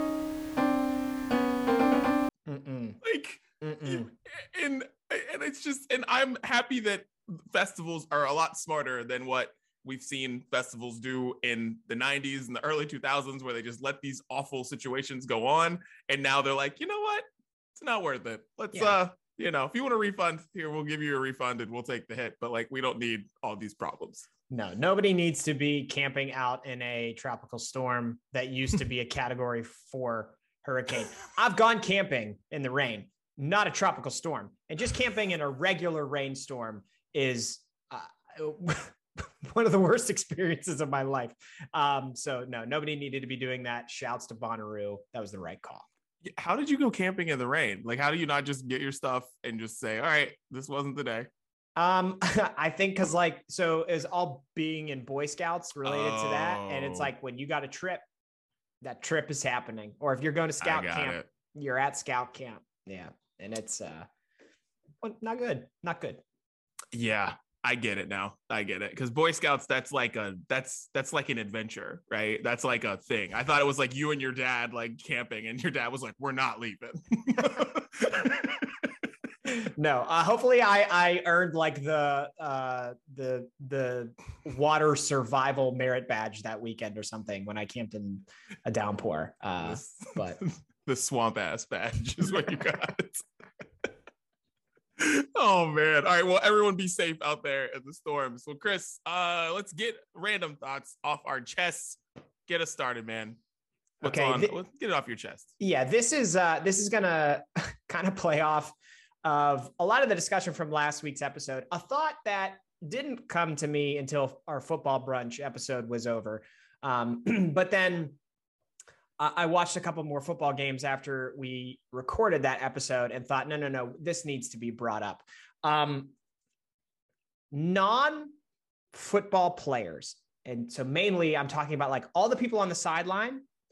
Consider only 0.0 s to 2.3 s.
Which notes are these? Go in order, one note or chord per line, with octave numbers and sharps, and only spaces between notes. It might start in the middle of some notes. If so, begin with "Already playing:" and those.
Already playing: C#4 D#4
C4 D4
B3 C#4
A#3 C4
C4 D4
B3 C#4
C4 D4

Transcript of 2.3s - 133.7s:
Mm-mm. Like, Mm-mm. and and it's just, and I'm happy that festivals are a lot smarter than what we've seen festivals do in the 90s and the early 2000s where they just let these awful situations go on. And now they're like you know what? It's not worth it. Let's yeah. uh you know if you want a refund here we'll give you a refund and we'll take the hit. But like we don't need all these problems. No nobody needs to be camping out in a tropical storm that used to be a category 4 hurricane. I've gone camping in the rain not a tropical storm. And just camping in a regular rainstorm is uh, one of the worst experiences of my life. Um, so no, nobody needed to be doing that. Shouts to Bonnaroo. That was the right call. How did you go camping in the rain? Like, how do you not just get your stuff and just say, all right, this wasn't the day? Um, I think because like so is all being in Boy Scouts related oh. to that. And it's oh. like when you got a trip, that trip is happening. Or if you're going to scout camp, it. you're at scout camp. Yeah. And it's uh not good. Not good. Yeah. I get it now. I get it because Boy Scouts that's like a that's that's like an adventure, right? That's like a thing. I thought it was like you and your dad like camping, and your dad was like, "We're not leaving." no, uh, hopefully I I earned like the uh, the the water survival merit badge that weekend or something when I camped in a downpour. Uh, but the swamp ass badge is what you got oh man. All right. Well, everyone be safe out there in the storm. So, Chris, uh, let's get random thoughts off our chests. Get us started, man. What's okay, th- get it off your chest. Yeah, this is uh this is gonna kind of play off of a lot of the discussion from last week's episode. A thought that didn't come to me until our football brunch episode was over. Um, but then I watched a couple more football games after we recorded that episode and thought, no, no, no, this needs to be brought up. Um, non football players, and so mainly I'm talking about like all the people on the sideline